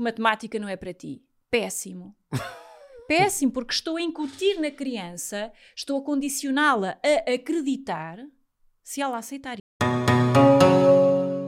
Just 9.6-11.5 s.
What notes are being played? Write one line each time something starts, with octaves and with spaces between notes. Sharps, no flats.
B2
B2
C#3
F#3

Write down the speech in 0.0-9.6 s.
matemática não é para ti. Péssimo. Péssimo, porque estou a incutir na criança, estou a condicioná-la a acreditar, se ela aceitar